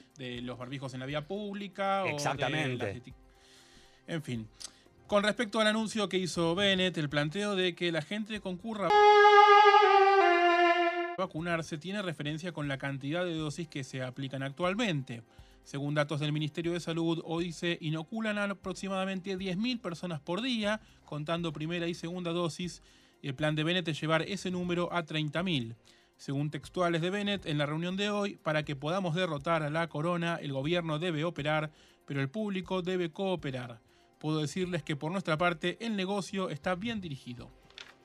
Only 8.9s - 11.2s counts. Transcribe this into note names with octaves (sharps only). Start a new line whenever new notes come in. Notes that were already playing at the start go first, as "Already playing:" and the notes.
Already playing: G#4
G4
F4